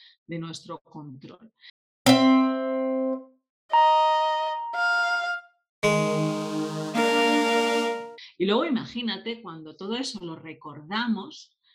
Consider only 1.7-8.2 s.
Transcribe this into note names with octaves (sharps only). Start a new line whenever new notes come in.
C4 E5
D#5 A#5
F5
D#3 G#3
A#3 D4 A#4 F5